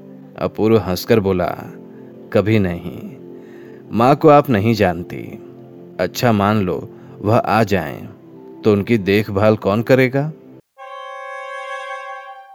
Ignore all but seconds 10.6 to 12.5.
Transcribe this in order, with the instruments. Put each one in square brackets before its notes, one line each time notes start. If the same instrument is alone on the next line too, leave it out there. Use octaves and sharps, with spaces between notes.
[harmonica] C5 C#5 G5